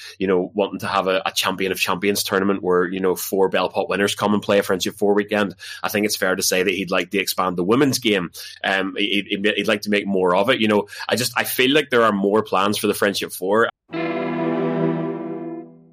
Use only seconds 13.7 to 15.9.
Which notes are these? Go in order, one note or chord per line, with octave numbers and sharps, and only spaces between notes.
E3 G3 B3 E4 F4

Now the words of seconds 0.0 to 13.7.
you know, wanting to have a, a, champion of champions tournament where, you know, four Bell Pot winners come and play a Friendship Four weekend. I think it's fair to say that he'd like to expand the women's game. Um, he'd, he'd like to make more of it. You know, I just, I feel like there are more plans for the Friendship Four.